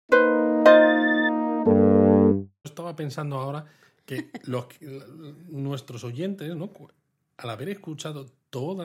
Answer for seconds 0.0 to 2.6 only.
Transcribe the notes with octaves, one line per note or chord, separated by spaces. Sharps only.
A#3 D#4 B4 C5
F4 C5 D#5 A6
G2 A#3 A4